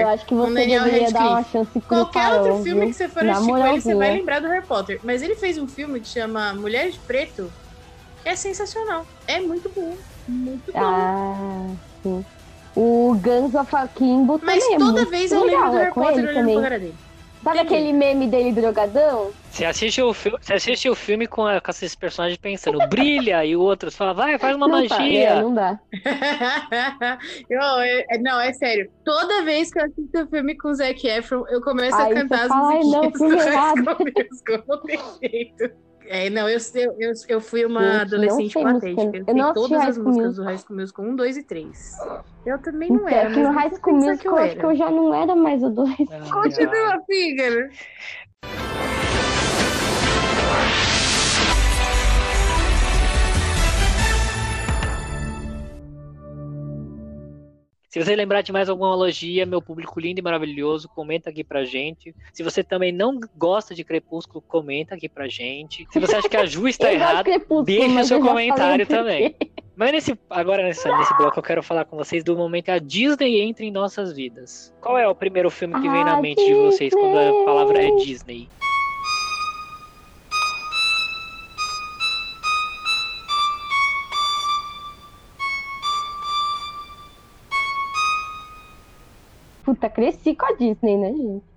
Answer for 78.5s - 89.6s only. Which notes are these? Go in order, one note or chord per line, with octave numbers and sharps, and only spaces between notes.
C#6
D#6
D#6
E6
D#6
E6
D#6
E6
D6
C#6
D6
C#6
D6
D6
C#6
D#6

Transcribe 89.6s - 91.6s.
Puta, cresci com a Disney, né, gente?